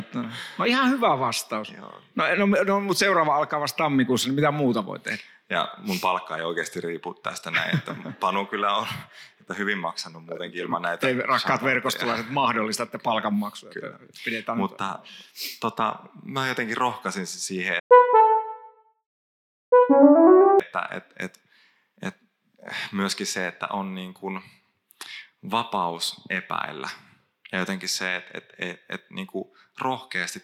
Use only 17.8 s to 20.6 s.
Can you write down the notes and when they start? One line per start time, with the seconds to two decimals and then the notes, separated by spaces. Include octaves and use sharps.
17.91 B4
18.13 A4
19.72 B4
19.89 C#4
20.02 D4
20.15 E4
20.27 F#4
20.41 G4